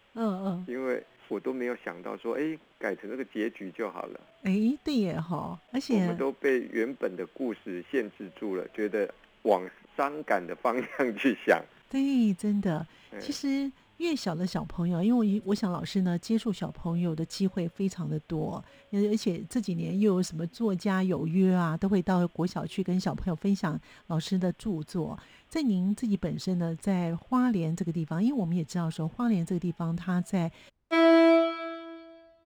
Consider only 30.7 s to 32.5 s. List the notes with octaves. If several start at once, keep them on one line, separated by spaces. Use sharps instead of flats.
E4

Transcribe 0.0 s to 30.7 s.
嗯嗯，因为我都没有想到说，哎，改成这个结局就好了。哎，对耶哈，而且我们都被原本的故事限制住了，觉得往伤感的方向去想。对，真的，其实。越小的小朋友，因为我想老师呢接触小朋友的机会非常的多，而且这几年又有什么作家有约啊，都会到国小去跟小朋友分享老师的著作。在您自己本身呢，在花莲这个地方，因为我们也知道说花莲这个地方它在